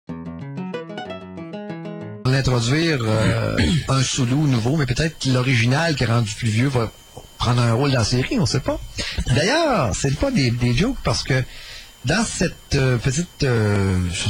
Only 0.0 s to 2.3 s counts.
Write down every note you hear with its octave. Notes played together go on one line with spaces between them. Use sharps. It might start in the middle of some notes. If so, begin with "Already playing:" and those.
E2
E2
C#3
F#3
E3 B4
G#3
F#5
F#2 E5
F#2
E3
G#3
E3
G#3
A2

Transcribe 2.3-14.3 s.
l'introduire euh, un Sulu nouveau, mais peut-être que l'original qui est rendu plus vieux va prendre un rôle dans la série, on sait pas. D'ailleurs, c'est pas des, des jokes parce que dans cette euh, petite euh,